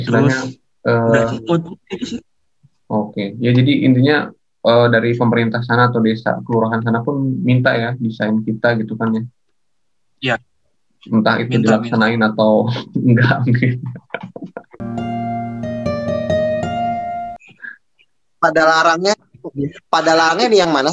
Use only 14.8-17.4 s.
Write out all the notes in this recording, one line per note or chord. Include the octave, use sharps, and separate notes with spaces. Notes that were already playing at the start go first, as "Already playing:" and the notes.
Already playing: A#2 G3 A#3
F5
D#5
D5
D#5
D#5
F5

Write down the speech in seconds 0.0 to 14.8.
istilahnya itu sih. oke ya jadi intinya eh, dari pemerintah sana atau desa kelurahan sana pun minta ya desain kita gitu kan ya? Iya. Entah itu Minta, dilaksanain atau enggak gitu.